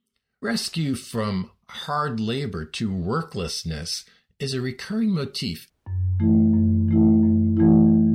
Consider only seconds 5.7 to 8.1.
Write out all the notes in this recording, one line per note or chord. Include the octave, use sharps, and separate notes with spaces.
F#2
E3 A3 E4
F#2
E3 A3 E4
F#2
E3 A3 E4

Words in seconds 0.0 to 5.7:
Rescue from hard labor to worklessness is a recurring motif